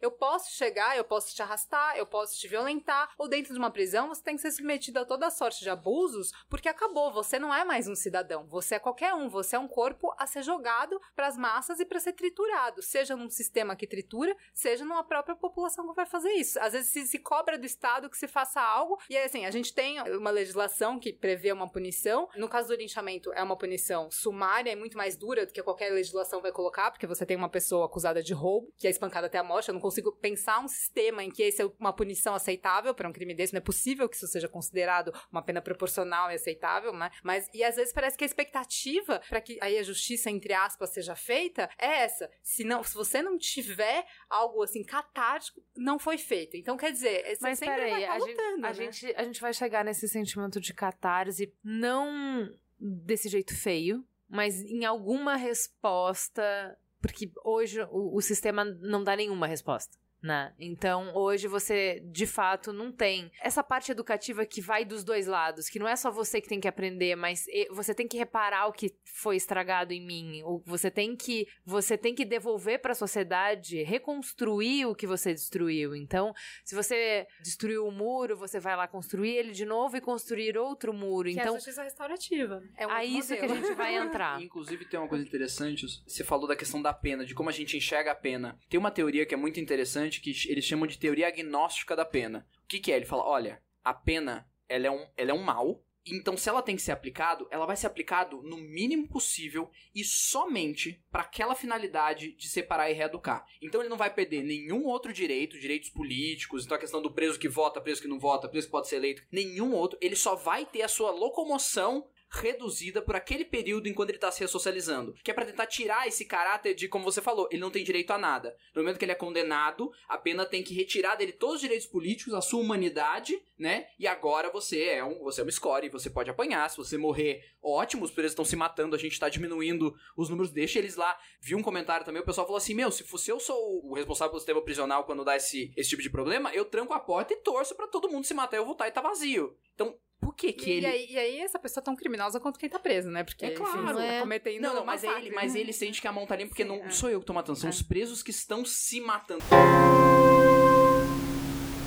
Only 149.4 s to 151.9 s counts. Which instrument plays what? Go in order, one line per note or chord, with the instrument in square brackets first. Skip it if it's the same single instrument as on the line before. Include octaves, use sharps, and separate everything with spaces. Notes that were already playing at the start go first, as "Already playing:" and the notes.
[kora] C#3 F3 C4 [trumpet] C5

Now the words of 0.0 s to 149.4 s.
Eu posso chegar, eu posso te arrastar, eu posso te violentar, ou dentro de uma prisão você tem que ser submetido a toda sorte de abusos, porque acabou, você não é mais um cidadão, você é qualquer um, você é um corpo a ser jogado para as massas e para ser triturado, seja num sistema que tritura, seja numa própria população que vai fazer isso. Às vezes se, se cobra do Estado que se faça algo, e aí, assim, a gente tem tem uma legislação que prevê uma punição. No caso do linchamento, é uma punição sumária, é muito mais dura do que qualquer legislação vai colocar, porque você tem uma pessoa acusada de roubo, que é espancada até a morte. Eu não consigo pensar um sistema em que esse é uma punição aceitável para um crime desse. Não é possível que isso seja considerado uma pena proporcional e aceitável, né? Mas, e às vezes parece que a expectativa para que aí a justiça, entre aspas, seja feita é essa. Se, não, se você não tiver algo assim catártico, não foi feito. Então, quer dizer, você Mas sempre peraí, vai estar lutando, a, né? gente, a gente vai chegar nesse sentimento de catarse, não desse jeito feio, mas em alguma resposta. Porque hoje o, o sistema não dá nenhuma resposta. Né? Então, hoje você de fato não tem essa parte educativa que vai dos dois lados, que não é só você que tem que aprender, mas você tem que reparar o que foi estragado em mim, ou você tem que você tem que devolver para a sociedade, reconstruir o que você destruiu. Então, se você destruiu o muro, você vai lá construir ele de novo e construir outro muro. Que é a então, justiça restaurativa. É um a isso que a gente vai entrar. Inclusive tem uma coisa interessante, você falou da questão da pena, de como a gente enxerga a pena. Tem uma teoria que é muito interessante que eles chamam de teoria agnóstica da pena. O que, que é? Ele fala, olha, a pena ela é um, ela é um mal. Então, se ela tem que ser aplicado, ela vai ser aplicado no mínimo possível e somente para aquela finalidade de separar e reeducar. Então, ele não vai perder nenhum outro direito, direitos políticos, então a questão do preso que vota, preso que não vota, preso que pode ser eleito, nenhum outro. Ele só vai ter a sua locomoção reduzida por aquele período enquanto ele tá se ressocializando. Que é pra tentar tirar esse caráter de, como você falou, ele não tem direito a nada. No momento que ele é condenado, a pena tem que retirar dele todos os direitos políticos, a sua humanidade, né? E agora você é um, você é uma score, você pode apanhar, se você morrer, ótimo, os presos estão se matando, a gente tá diminuindo os números, deixa eles lá. Vi um comentário também, o pessoal falou assim: "Meu, se fosse eu sou o responsável pelo sistema prisional quando dá esse, esse tipo de problema, eu tranco a porta e torço pra todo mundo se matar e eu voltar e tá vazio". Então, por que que E, ele e aí, e aí essa pessoa é tão criminosa quanto quem tá preso, né? Porque, É claro, enfim, é. tá cometendo Não, não, mas massacre, ele, mas né? ele sente que a mão tá limpa porque Sim, não é. sou eu que tô matando, são É. os presos que estão se matando.